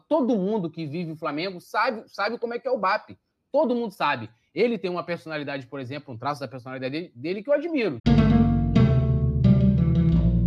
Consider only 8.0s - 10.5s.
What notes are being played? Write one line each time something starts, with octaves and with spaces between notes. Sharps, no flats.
A1 G2 D3 A#3
A3
A#3
E1 D2 C3 A3
E1 D2 C3 G3
G3
E3
E3
A#1 A2